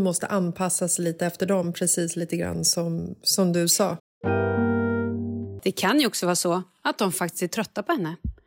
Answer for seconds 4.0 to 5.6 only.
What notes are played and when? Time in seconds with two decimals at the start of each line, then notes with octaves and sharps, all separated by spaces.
4.24 G2 G3 B3 E4 A#4 G5 D#7
4.57 A#3